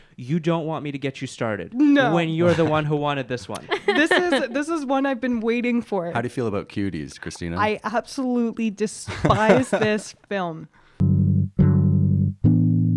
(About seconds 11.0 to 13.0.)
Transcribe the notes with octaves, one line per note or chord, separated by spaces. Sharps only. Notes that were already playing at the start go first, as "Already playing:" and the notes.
Already playing: G2 D3 F#3
G2 D3 F#3
A2 E3 B3 D4